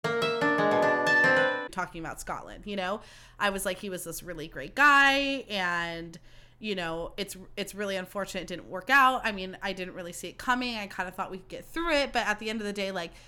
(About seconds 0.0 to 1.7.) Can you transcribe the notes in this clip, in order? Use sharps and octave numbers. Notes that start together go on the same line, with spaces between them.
A#3
E5
D4
G#3
B2
D4
A5
C4
B4